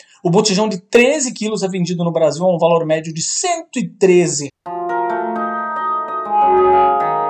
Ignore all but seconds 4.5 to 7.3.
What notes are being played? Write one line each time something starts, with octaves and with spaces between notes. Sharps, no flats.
F3
A#4
A3
D#4
D#5
D#5
G#3
F#2
G#4
F5
D#3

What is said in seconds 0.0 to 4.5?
O botijão de 13 quilos é vendido no Brasil a um valor médio de 113